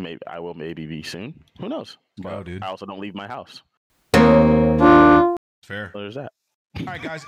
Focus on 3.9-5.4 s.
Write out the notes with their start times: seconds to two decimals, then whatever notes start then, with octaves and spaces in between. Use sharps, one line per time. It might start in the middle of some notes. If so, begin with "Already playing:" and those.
4.14 D#2 A#3 C4 C#5
4.81 D4 F4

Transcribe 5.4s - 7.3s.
Fair. So there's that. All right, guys.